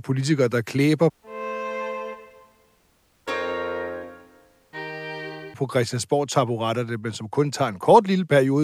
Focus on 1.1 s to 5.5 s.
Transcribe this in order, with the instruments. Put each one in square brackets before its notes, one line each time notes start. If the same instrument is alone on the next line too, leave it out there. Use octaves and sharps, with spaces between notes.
[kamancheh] A3 C5
[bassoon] F2 [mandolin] C4 D#4 C#5 [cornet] A#4
[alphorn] D#3 [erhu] G4 [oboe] A#5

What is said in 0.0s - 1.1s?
politiker, der klæber